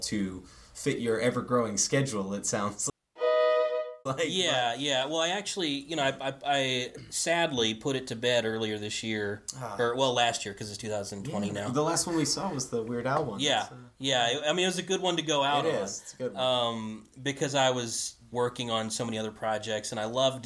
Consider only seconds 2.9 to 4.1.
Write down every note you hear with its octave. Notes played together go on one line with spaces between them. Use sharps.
B4 D#5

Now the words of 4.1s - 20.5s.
like. Yeah, yeah. Well, I actually, you know, I, I, I sadly put it to bed earlier this year, Ah. or well, last year because it's 2020 now. The last one we saw was the Weird Al one. Yeah, uh, yeah. I mean, it was a good one to go out It on. is. It's a good one. Um, because I was working on so many other projects and I loved